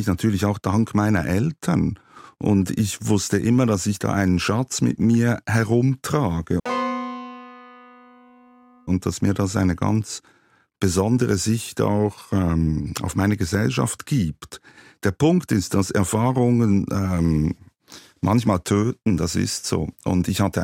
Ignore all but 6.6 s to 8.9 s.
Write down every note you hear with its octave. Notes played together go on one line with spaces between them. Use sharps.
B3 C5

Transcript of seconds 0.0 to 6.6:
ich natürlich auch dank meiner Eltern. Und ich wusste immer, dass ich da einen Schatz mit mir herumtrage